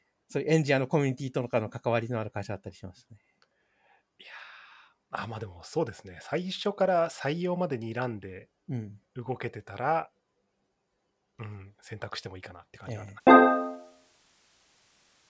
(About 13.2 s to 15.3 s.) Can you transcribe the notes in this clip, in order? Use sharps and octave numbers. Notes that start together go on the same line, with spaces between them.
C4 F4 A4 D#5 G5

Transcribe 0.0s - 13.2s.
そういうエンジニアのコミュニティとかの関わりのある会社だったりしますね。いやーあ、まあでもそうですね。最初から採用までに選んでうん。動けてたら、うん、選択してもいいかなって感じがあるな。